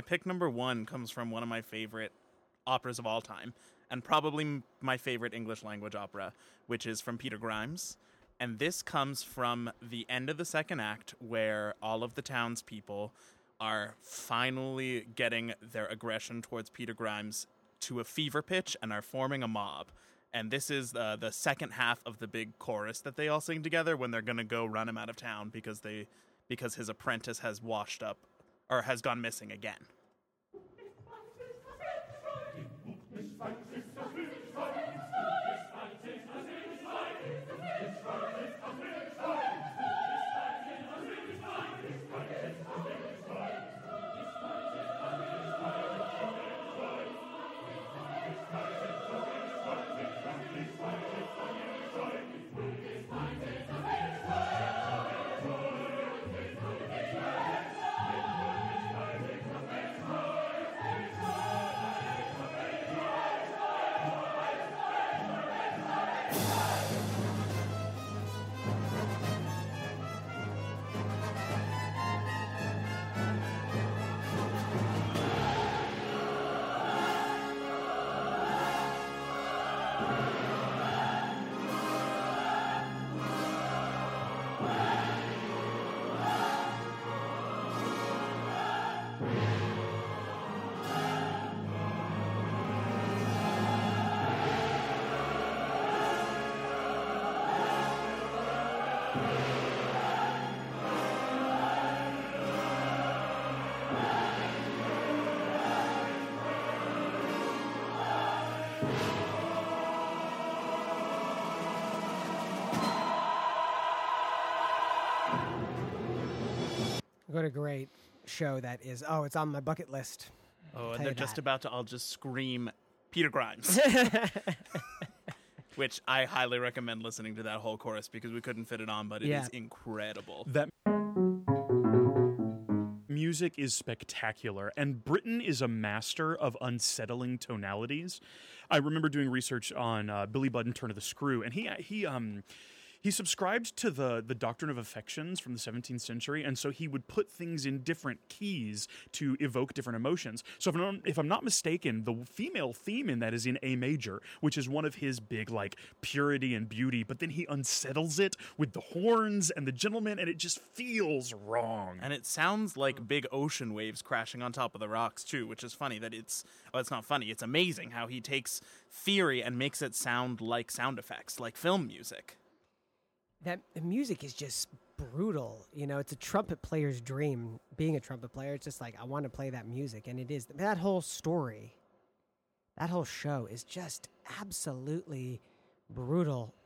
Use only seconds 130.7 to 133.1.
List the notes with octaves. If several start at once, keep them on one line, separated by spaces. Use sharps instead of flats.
G#3
F#3
C#3
B2
A2
B2
C#3
B2
A2
G#2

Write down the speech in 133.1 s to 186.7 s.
music is spectacular, and Britten is a master of unsettling tonalities. I remember doing research on uh, Billy Budd and Turn of the Screw, and he he um he subscribed to the the doctrine of affections from the 17th century, and so he would put things in different keys to evoke different emotions. So if I'm, if I'm not mistaken, the female theme in that is in A major, which is one of his big like purity and beauty. But then he unsettles it with the horns and the gentleman, and it just feels wrong. And it sounds like big ocean waves crashing on top of the rocks too, which is funny that it's well, it's not funny. It's amazing how he takes theory and makes it sound like sound effects, like film music. That the music is just brutal. You know, it's a trumpet player's dream. Being a trumpet player, it's just like I want to play that music, and it is that whole story. That whole show is just absolutely brutal.